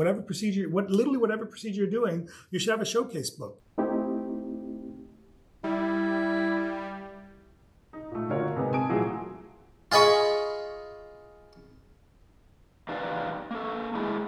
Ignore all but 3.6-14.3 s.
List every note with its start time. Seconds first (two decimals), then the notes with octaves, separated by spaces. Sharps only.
3.78 A3 C4 D#4 E4 G4
5.64 G3 E4
7.93 D#4
8.11 A#2 A3
8.29 D3 A#3 F4 F#4 A#4 C#5
8.56 C3 G#3 B3 C4 D#4
8.73 G#5 A5 D#6 D7
8.89 A#2 E3 F#3 A3 G#4
9.92 F4 G#4 D#5 B5 C#6
12.89 E2 D#4 G4 B4 D5 F5
13.51 A#3 A4
13.95 G#3 A3 E4 G#4